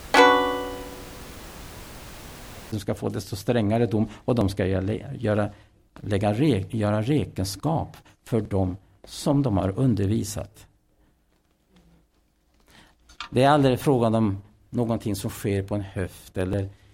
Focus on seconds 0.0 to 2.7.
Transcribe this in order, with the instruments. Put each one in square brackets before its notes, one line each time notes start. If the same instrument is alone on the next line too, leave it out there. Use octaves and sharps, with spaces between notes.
[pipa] C#4 D4 F#4 B4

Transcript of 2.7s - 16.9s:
de ska få desto strängare dom och de ska göra, göra, lägga, göra räkenskap för dem som de har undervisat. Det är aldrig frågan om någonting som sker på en höft eller